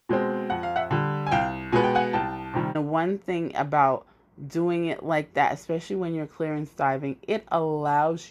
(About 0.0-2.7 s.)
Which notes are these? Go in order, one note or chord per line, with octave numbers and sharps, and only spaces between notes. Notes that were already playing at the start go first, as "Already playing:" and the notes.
B2 G#3 C4
F2 F#5
F5
E5 F#5
D3 G3
G#5
C2 F5 G5
B2 G#3 B3 G#5
G5
F#5 G#5
C2 G5 A5
C3 D#3 G3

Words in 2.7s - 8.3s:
the one thing about doing it like that, especially when you're clearance diving, it allows